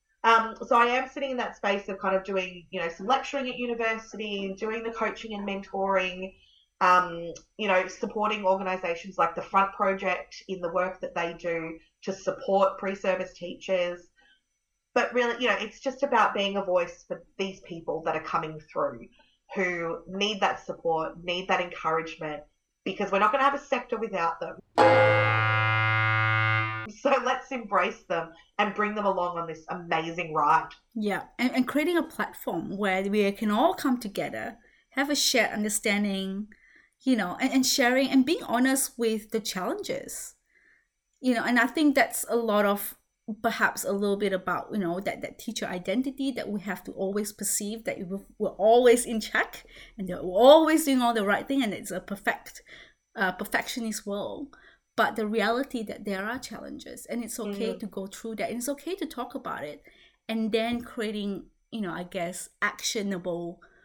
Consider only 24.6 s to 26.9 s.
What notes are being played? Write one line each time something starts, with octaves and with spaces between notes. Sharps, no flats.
A2 E3 G#4 C5